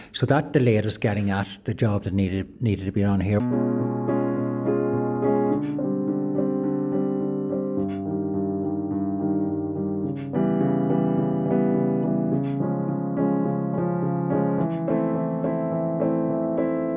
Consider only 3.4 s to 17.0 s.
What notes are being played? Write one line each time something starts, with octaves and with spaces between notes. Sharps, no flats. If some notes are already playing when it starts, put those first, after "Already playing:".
Already playing: B2
G#3 C#4 F4 G#4
B2
G#3 C#4 F4 G#4
B2
G#3 C#4 F4 G#4
B2
G#3 C#4 F4 G#4
D3
G3 C4
D3
G3 C4
D3
G3 C4
D3
G3 C4
G2
D#3 G3
G2
D#3 G3
G2
D#3 G3
G2
D#3 G3
C#3
E3 G3 B3
C#3
E3 G3 B3
C#3
E3 G3 B3
C#3
E3 G3 B3
C#3
F3 G#3 C#4
C#3
F3 G#3 C#4
C#3
F3 G#3 C#4
C#3
F3 G#3 C#4
E3
A3 C4 E4
E3
A3 C4 E4
E3
A3 C4 E4
E3
A3 C4 E4